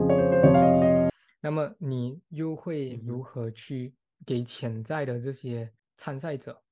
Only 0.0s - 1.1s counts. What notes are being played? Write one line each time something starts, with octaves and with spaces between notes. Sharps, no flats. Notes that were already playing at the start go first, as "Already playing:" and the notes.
Already playing: F2 C#3 F3 G#4 D#5
C#5
C5
C5
F2 C3 F3 C#5
F5
D#5
D#5